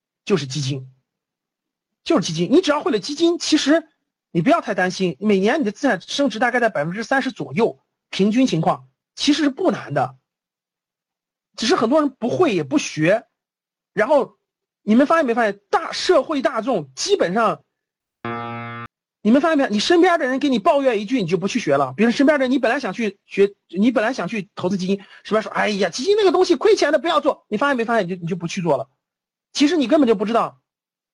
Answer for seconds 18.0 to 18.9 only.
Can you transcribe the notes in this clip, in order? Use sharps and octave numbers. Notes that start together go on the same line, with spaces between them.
A#2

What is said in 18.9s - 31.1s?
你们发现没有？你身边的人给你抱怨一句，你就不去学了。比如身边的人，你本来想去学，你本来想去投资基金，身边说：“哎呀，基金那个东西亏钱的，不要做。”你发现没发现？你就你就不去做了。其实你根本就不知道，